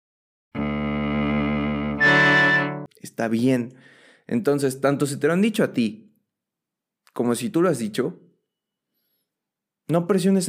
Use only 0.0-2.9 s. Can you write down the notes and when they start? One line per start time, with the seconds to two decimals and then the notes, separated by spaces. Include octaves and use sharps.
0.56 D2
2.00 D3 F#3 E4 A6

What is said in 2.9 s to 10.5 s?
está bien. Entonces, tanto si te lo han dicho a ti como si tú lo has dicho, no presiones